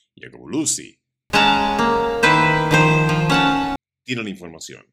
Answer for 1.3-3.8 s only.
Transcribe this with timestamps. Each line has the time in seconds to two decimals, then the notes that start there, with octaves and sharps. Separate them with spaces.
1.33 G#3 C#4 C#5 F#5 A5 A#5
1.79 A#3
2.23 D#3 E4 B4 C5
2.71 D#3 F3 C5
3.09 F3
3.30 C#4 F#5 A5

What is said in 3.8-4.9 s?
tiene la.